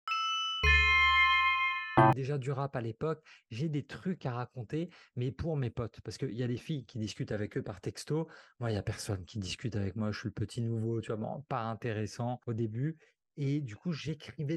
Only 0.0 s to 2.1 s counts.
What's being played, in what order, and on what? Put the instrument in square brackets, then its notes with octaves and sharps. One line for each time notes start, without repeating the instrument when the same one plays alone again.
[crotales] E6 E7
[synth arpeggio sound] D2 C7 [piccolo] C6 [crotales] A6 D#7
[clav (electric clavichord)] A2 [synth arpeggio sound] C3 F4 G6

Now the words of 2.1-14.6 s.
déjà du rap à l'époque, j'ai des trucs à raconter mais pour mes potes. Parce qu'il y a des filles qui discutent avec eux par texto, moi il y a personne qui discute avec moi, je suis le petit nouveau, tu vois, pas intéressant au début. Et du coup, j'écrivais